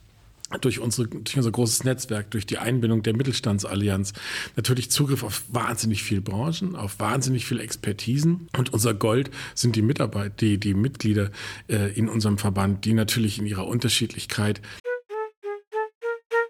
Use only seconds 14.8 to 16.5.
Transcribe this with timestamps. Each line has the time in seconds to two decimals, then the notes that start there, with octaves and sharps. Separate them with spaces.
14.85 B4
15.10 G#4
15.14 A4
15.44 G#4
15.73 A4
16.03 A#4
16.31 A#4